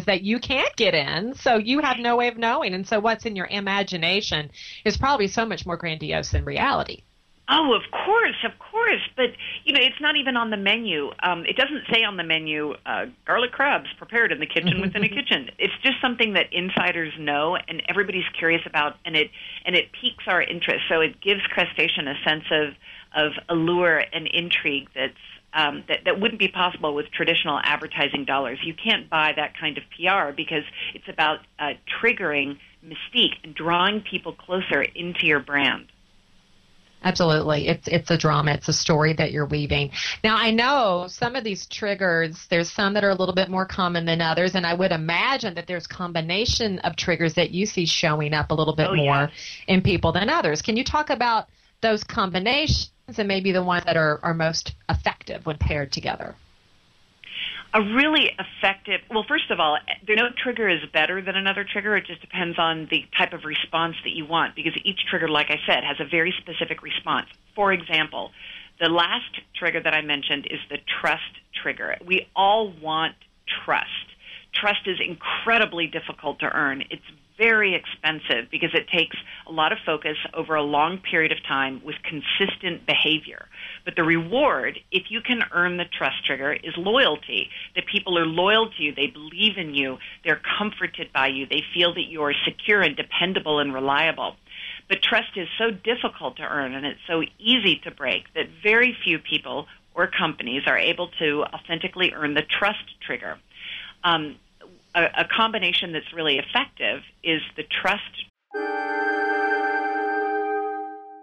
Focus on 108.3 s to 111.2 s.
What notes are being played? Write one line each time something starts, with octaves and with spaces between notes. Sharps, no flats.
D4 D#4 G#4 A4 G5 G6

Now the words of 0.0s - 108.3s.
that you can't get in, so you have no way of knowing. And so what's in your imagination is probably so much more grandiose than reality. Oh, of course, of course. But you know, it's not even on the menu. Um, it doesn't say on the menu uh, garlic crabs prepared in the kitchen within a kitchen. It's just something that insiders know and everybody's curious about, and it and it piques our interest. So it gives crustacean a sense of of allure and intrigue that's um, that, that wouldn't be possible with traditional advertising dollars. You can't buy that kind of PR because it's about uh, triggering mystique and drawing people closer into your brand. Absolutely. It's it's a drama. It's a story that you're weaving. Now I know some of these triggers, there's some that are a little bit more common than others, and I would imagine that there's combination of triggers that you see showing up a little bit oh, more yeah. in people than others. Can you talk about those combinations and maybe the ones that are, are most effective when paired together? A really effective well first of all no trigger is better than another trigger. It just depends on the type of response that you want because each trigger like i said has a very specific response. For example the last trigger that i mentioned is the trust trigger. We all want trust. Trust is incredibly difficult to earn. It's very expensive because it takes a lot of focus over a long period of time with consistent behavior. But the reward, if you can earn the trust trigger, is loyalty. That people are loyal to you, they believe in you, they're comforted by you, they feel that you are secure and dependable and reliable. But trust is so difficult to earn and it's so easy to break that very few people or companies are able to authentically earn the trust trigger. Um, a, a combination that's really effective is the trust